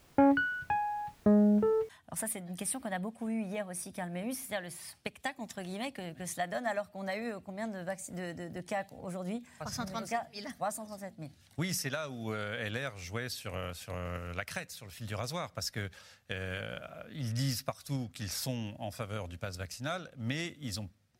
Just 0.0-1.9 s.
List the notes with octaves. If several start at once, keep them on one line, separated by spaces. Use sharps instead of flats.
C#4
F#6
G#5
G#3
A4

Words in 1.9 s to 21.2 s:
Alors ça, c'est une question qu'on a beaucoup eue hier aussi, Karl Meus, c'est-à-dire le spectacle, entre guillemets, que, que cela donne, alors qu'on a eu euh, combien de, vacci- de, de- de cas aujourd'hui? 337 000. 337 000. Oui, c'est là où euh, LR jouait sur, euh, sur euh, la crête, sur le fil du rasoir, parce que euh, ils disent partout qu'ils sont en faveur du pass vaccinal, mais ils ont